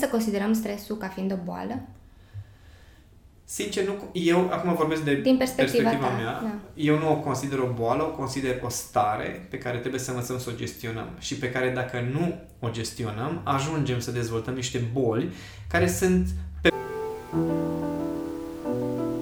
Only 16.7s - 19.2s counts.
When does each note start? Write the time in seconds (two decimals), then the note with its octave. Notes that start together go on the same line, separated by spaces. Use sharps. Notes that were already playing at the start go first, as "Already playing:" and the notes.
Already playing: E2 B2 G4 A4 B4
17.32 E2 E3 B3 E4
17.49 D4
17.82 D4
17.99 E4
18.65 B3 D4
18.68 B2
18.81 D4
18.98 E4